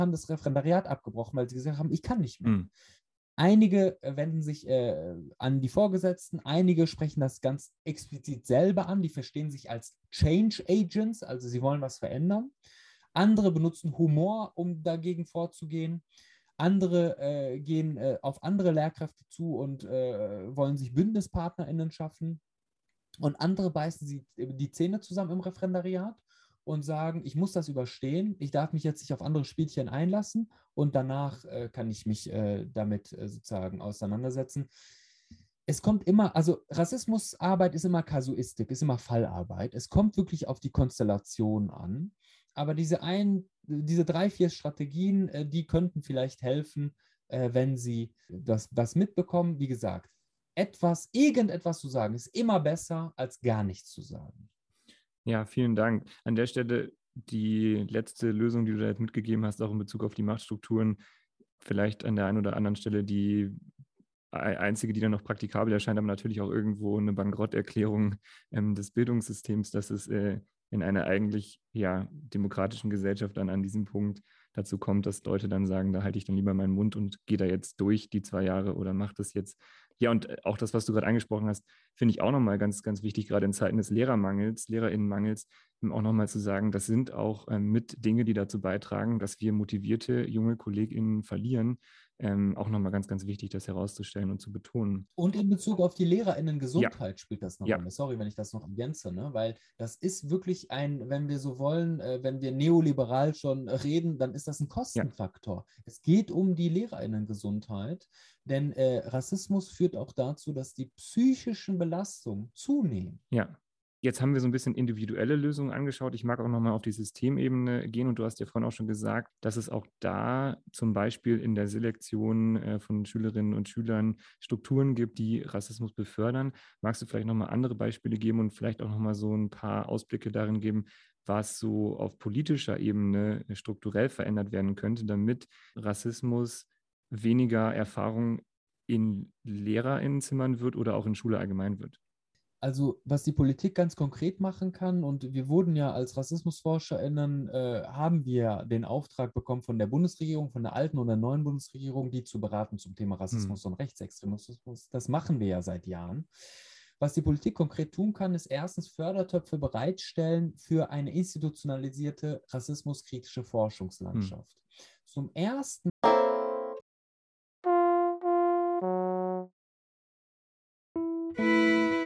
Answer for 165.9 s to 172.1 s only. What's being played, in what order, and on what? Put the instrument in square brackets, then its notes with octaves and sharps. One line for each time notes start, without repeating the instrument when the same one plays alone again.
[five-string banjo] A#3 C4 E4 [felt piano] A4 C5 C#5
[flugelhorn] F4
F4
F#3
[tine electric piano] E4
[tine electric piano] A3 [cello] E4 B4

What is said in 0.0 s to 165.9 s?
haben das Referendariat abgebrochen, weil sie gesagt haben, ich kann nicht mehr. Mhm. Einige äh, wenden sich äh, an die Vorgesetzten, einige sprechen das ganz explizit selber an, die verstehen sich als Change Agents, also sie wollen was verändern. Andere benutzen Humor, um dagegen vorzugehen. Andere äh, gehen äh, auf andere Lehrkräfte zu und äh, wollen sich BündnispartnerInnen schaffen. Und andere beißen sie die Zähne zusammen im Referendariat und sagen, ich muss das überstehen, ich darf mich jetzt nicht auf andere Spielchen einlassen und danach äh, kann ich mich äh, damit äh, sozusagen auseinandersetzen. Es kommt immer, also Rassismusarbeit ist immer Kasuistik, ist immer Fallarbeit. Es kommt wirklich auf die Konstellation an. Aber diese ein, diese drei, vier Strategien, äh, die könnten vielleicht helfen, äh, wenn sie das, was mitbekommen. Wie gesagt, etwas, irgendetwas zu sagen, ist immer besser, als gar nichts zu sagen. Ja, vielen Dank. An der Stelle die letzte Lösung, die du da jetzt mitgegeben hast, auch in Bezug auf die Machtstrukturen, vielleicht an der einen oder anderen Stelle die einzige, die dann noch praktikabel erscheint, aber natürlich auch irgendwo eine Bankrotterklärung ähm, des Bildungssystems, dass es äh, in einer eigentlich ja demokratischen Gesellschaft dann an diesem Punkt dazu kommt, dass Leute dann sagen, da halte ich dann lieber meinen Mund und gehe da jetzt durch die zwei Jahre oder mache das jetzt. Ja, und äh, auch das, was du gerade angesprochen hast, finde ich auch nochmal ganz, ganz wichtig, gerade in Zeiten des Lehrermangels, Lehrerinnenmangels, auch nochmal zu sagen, das sind auch ähm, mit Dinge, die dazu beitragen, dass wir motivierte junge KollegInnen verlieren, ähm, auch nochmal ganz, ganz wichtig, das herauszustellen und zu betonen. Und in Bezug auf die LehrerInnen-Gesundheit ja. spielt das noch ja. eine. Sorry, wenn ich das noch ergänze, ne? weil das ist wirklich ein, wenn wir so wollen, äh, wenn wir neoliberal schon reden, dann ist das ein Kostenfaktor. Ja. Es geht um die LehrerInnen-Gesundheit, denn äh, Rassismus führt auch dazu, dass die psychischen Belastungen zunehmen. Ja. Jetzt haben wir so ein bisschen individuelle Lösungen angeschaut. Ich mag auch nochmal auf die Systemebene gehen und du hast ja vorhin auch schon gesagt, dass es auch da zum Beispiel in der Selektion äh, von Schülerinnen und Schülern Strukturen gibt, die Rassismus befördern. Magst du vielleicht nochmal andere Beispiele geben und vielleicht auch nochmal so ein paar Ausblicke darin geben, was so auf politischer Ebene strukturell verändert werden könnte, damit Rassismus weniger Erfahrung in Lehrerinnenzimmern wird oder auch in Schule allgemein wird? Also, was die Politik ganz konkret machen kann, und wir wurden ja als RassismusforscherInnen, äh, haben wir den Auftrag bekommen von der Bundesregierung, von der alten und der neuen Bundesregierung, die zu beraten zum Thema Rassismus hm. und Rechtsextremismus. Das machen wir ja seit Jahren. Was die Politik konkret tun kann, ist erstens Fördertöpfe bereitstellen für eine institutionalisierte rassismuskritische Forschungslandschaft. Hm. Zum ersten